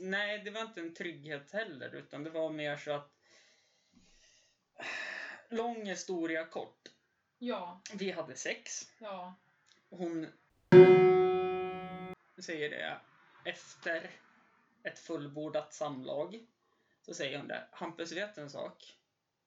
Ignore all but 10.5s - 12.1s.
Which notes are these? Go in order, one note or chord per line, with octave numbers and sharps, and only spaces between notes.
F#3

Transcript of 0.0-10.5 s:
Nej, det var inte en trygghet heller utan det var mer så att Lång historia kort. Ja, Vi hade sex. ja. Hon